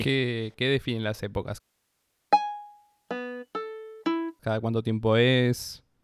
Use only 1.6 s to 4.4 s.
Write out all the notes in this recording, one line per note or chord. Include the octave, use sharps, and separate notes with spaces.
G#5
B3
A4
E4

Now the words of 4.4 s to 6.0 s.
¿Cada cuánto tiempo es?